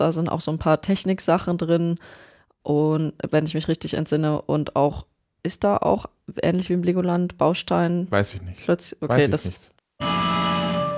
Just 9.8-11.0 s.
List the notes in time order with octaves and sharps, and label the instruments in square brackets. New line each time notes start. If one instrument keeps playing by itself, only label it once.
[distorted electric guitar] F2 C#3 [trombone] E4 [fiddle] G#4 F#6 [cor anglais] D5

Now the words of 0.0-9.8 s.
Da sind auch so ein paar Techniksachen drin und wenn ich mich richtig entsinne und auch ist da auch ähnlich wie im Legoland Baustein? Weiß ich nicht. Plötzlich, okay, das, nicht.